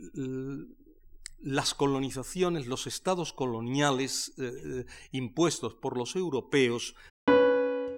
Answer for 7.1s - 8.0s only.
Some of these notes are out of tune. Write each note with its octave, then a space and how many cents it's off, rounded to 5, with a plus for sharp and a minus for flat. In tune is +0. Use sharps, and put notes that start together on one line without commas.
C#4 +0 B4 +0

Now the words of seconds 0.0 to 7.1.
las colonizaciones, los estados coloniales eh, eh, impuestos por los europeos,